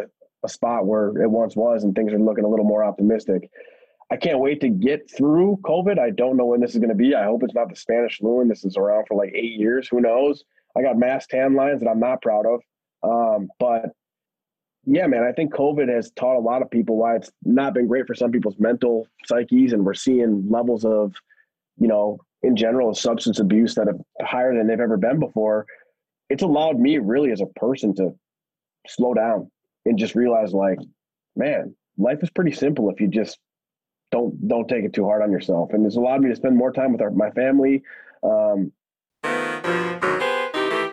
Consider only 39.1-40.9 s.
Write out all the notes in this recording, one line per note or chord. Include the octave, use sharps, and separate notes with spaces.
D#3 F3 A3 B3
G2 B2 F3
D2 G#2 B2 D#3 F#3
B3 G4 G#4 B4 C5
C3 E3 D#4 G4
D#3 E3 A3 G4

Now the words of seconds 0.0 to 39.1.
a a spot where it once was and things are looking a little more optimistic. I can't wait to get through COVID. I don't know when this is going to be. I hope it's not the Spanish flu and this is around for like eight years. Who knows? I got mass tan lines that I'm not proud of. Um, but yeah, man, I think COVID has taught a lot of people why it's not been great for some people's mental psyches. And we're seeing levels of, you know, in general, substance abuse that are higher than they've ever been before. It's allowed me really as a person to slow down and just realize like, man, life is pretty simple if you just don't don't take it too hard on yourself. And it's allowed me to spend more time with our, my family, um,